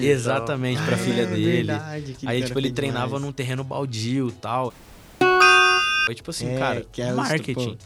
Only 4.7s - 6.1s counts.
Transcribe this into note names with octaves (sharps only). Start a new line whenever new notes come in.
F#4
D#6 G6 D#7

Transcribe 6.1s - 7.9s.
Aí, tipo assim, É, cara, que é marketing.